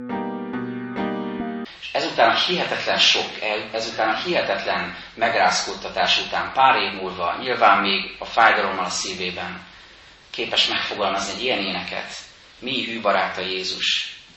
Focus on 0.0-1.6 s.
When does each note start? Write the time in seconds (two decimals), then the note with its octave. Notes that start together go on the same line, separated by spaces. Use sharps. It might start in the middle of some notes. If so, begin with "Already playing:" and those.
Already playing: B2 B3
0.09 G3 A#3 D#4 G4
0.53 B2
0.96 G3 A#3 D#4 G4
1.40 A#3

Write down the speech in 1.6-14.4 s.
És ezután a hihetetlen sok, ezután a hihetetlen megrázkódtatás után, pár év múlva, nyilván még a fájdalommal a szívében, képes megfogalmazni egy ilyen éneket, mi hű baráta Jézus,